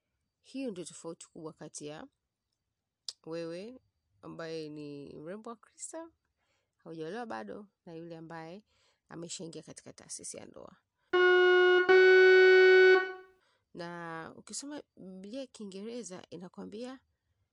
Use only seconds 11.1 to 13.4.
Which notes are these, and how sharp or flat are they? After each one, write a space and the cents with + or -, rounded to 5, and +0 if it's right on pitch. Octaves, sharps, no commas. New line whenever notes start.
F#4 -35
F#4 +15